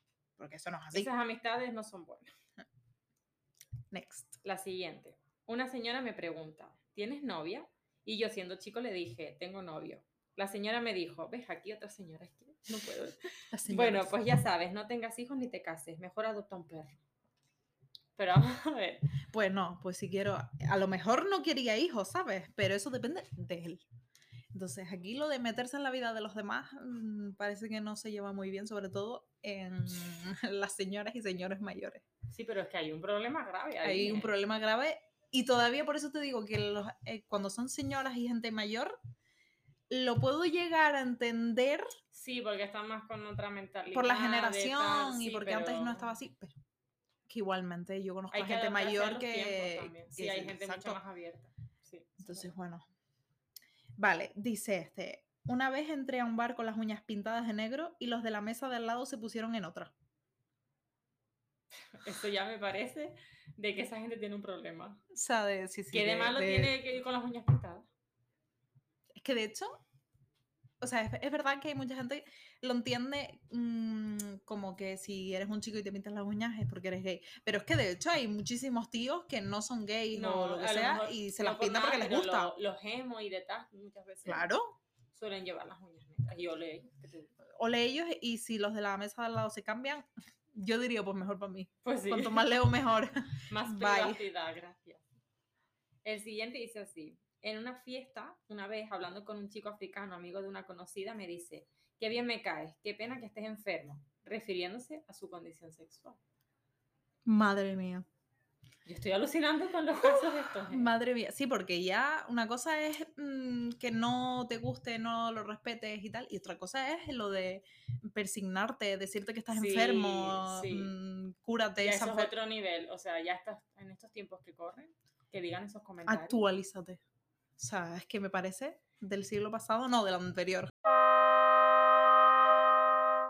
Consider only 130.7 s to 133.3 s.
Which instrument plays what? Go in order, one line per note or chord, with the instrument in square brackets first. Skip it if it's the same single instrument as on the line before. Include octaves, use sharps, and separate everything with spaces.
[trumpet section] C4 D#5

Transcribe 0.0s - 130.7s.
porque eso no es así. Esas amistades no son buenas. Next. La siguiente. Una señora me pregunta, ¿tienes novia? Y yo siendo chico le dije, tengo novio. La señora me dijo, ves aquí otra señora, es que no puedo. Bueno, pues ya sabes, no tengas hijos ni te cases, mejor adopta un perro. Pero vamos a ver, Pues no, pues si quiero, a lo mejor no quería hijos, ¿sabes? Pero eso depende de él. Entonces aquí lo de meterse en la vida de los demás mm, parece que no se lleva muy bien, sobre todo en las señoras y señores mayores. sí, pero es que hay un problema grave ahí. Hay un ¿eh? problema grave y todavía por eso te digo que los- eh, cuando son señoras y gente mayor, lo puedo llegar a entender Sí, porque están más con otra mentalidad. por la generación tal, y porque antes no estaba así, pero que igualmente yo conozco Hay a que gente mayor que... Sí, que hay gente exacto. mucho más abierta. Sí, Entonces, bueno. Vale, dice este. Una vez entré a un bar con las uñas pintadas de negro y los de la mesa de al lado se pusieron en otra. Esto ya me parece de que esa gente tiene un problema. O sea, de, sí, sí, ¿Qué de de- malo de- tiene que ir con las uñas pintadas? Que de hecho, o sea, es, es verdad que mucha gente lo entiende mm, como que si eres un chico y te pintas las uñas es porque eres gay. Pero es que de hecho hay muchísimos tíos que no son gays o lo que lo sea mejor y se no las por pintan nada, porque les gusta. lo- Los emo y de tal, muchas veces. Claro. suelen llevar las uñas negras. Y ole ellos. Ole ellos y si los de la mesa de al lado se cambian, yo diría pues mejor para mí. Pues sí. Cuanto más leo, mejor. Más Bye. privacidad, gracias. El siguiente dice así. En una fiesta, una vez hablando con un chico africano, amigo de una conocida, me dice, qué bien me caes, qué pena que estés enfermo, refiriéndose a su condición sexual. Madre mía. Yo estoy alucinando con los casos estos. ¿eh? Madre mía. Sí, porque ya una cosa es mm, que no te guste, no lo respetes y tal, y otra cosa es lo de persignarte, decirte que estás Sí, enfermo, sí. mm, cúrate, Ya esa eso es otro nivel. O sea, ya estás en estos tiempos que corren, que digan esos comentarios. actualízate. O sea, es que me parece del siglo pasado, no, del anterior.